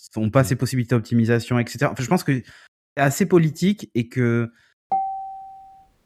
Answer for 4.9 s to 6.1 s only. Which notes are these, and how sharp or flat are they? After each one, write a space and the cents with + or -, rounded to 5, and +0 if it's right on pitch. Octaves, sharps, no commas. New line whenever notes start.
G5 -20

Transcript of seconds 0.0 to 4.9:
n'ont pas ces possibilités d'optimisation, etc. Enfin, je pense que c'est assez politique et que